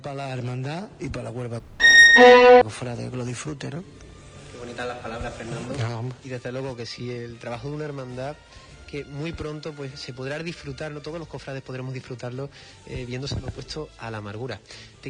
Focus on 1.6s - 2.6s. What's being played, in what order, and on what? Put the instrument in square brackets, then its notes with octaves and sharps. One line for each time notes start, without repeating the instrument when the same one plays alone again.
[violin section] A#6
B3